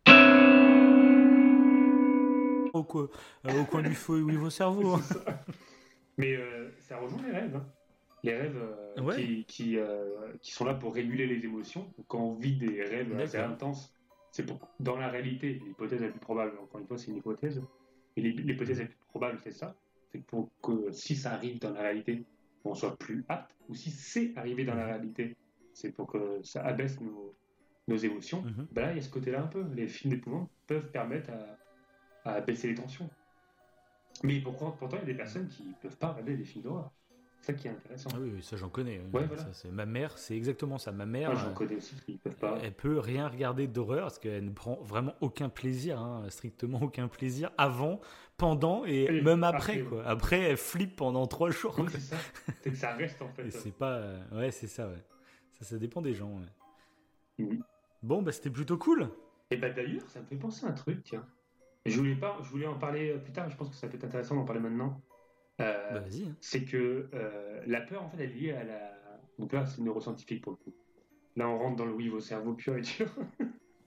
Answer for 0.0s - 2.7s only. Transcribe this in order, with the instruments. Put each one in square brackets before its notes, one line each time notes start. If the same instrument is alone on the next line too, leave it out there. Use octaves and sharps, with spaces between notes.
[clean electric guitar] B3 C4 D4 C#5 E5